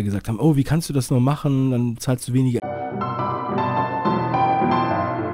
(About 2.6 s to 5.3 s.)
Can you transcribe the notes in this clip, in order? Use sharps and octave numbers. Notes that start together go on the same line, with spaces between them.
C2 D5 F#5
B2 G3
C6 E6
C2 B5 D6
B5 D6
B2 G3
A5 C6
F#1 A5 C6
E2 B2 F#3 A5 C6
F#1 G5 B5
E2 B2 F#3
A5 C6
B1
A2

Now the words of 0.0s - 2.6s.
gesagt haben, oh, wie kannst du das nur machen? Dann zahlst du weniger